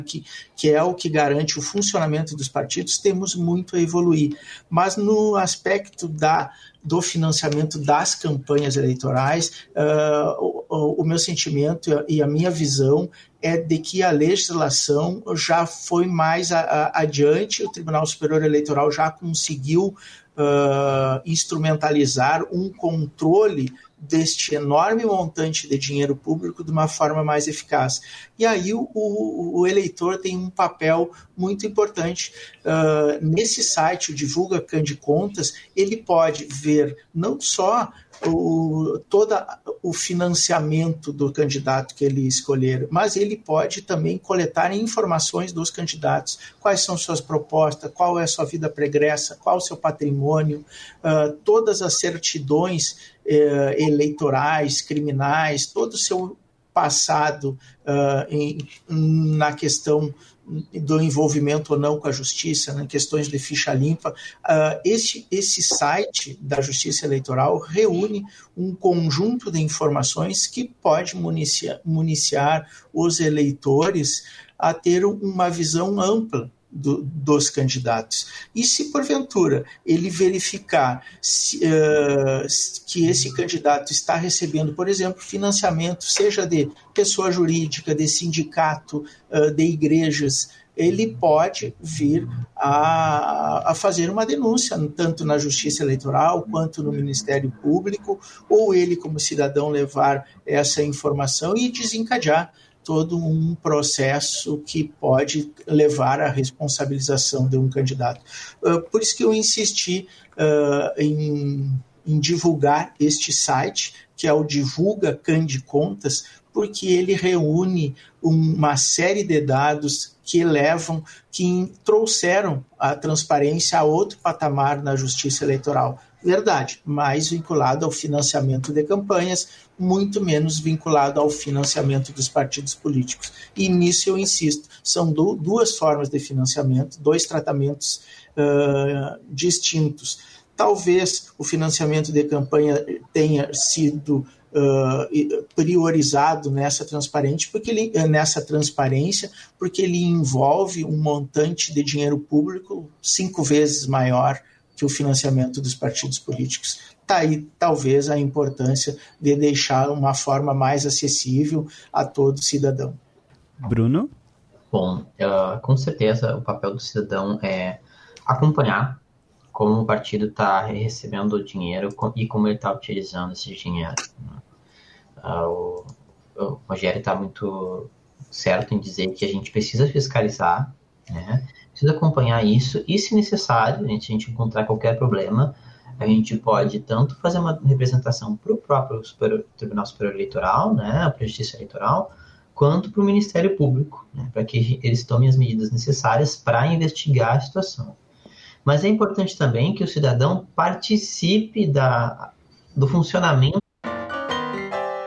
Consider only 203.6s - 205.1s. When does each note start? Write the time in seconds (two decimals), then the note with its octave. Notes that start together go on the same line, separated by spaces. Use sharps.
203.84 F#1 A#2 D5
204.09 C#4 D#4 D6 F#6
204.29 D#3 B3 B4 C6 A#6 G7
204.53 G3 C7
204.71 G4 C5 D5 E5 G#5